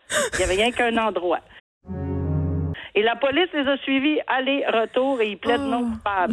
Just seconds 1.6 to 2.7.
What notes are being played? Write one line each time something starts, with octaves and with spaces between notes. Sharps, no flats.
F2 C#3 F#3
D#3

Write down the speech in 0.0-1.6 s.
Il n'y avait rien qu'un endroit.